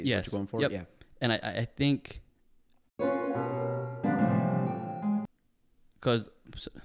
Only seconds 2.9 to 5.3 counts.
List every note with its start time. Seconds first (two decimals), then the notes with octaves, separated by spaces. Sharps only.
2.99 C#4 F4 B4 C#5
3.34 B2 G4 A#4
4.03 D3 F3 G3 A#3 B3 D4
4.18 A2 C3 E3 F3 G3 A3
4.67 G5
5.02 G#3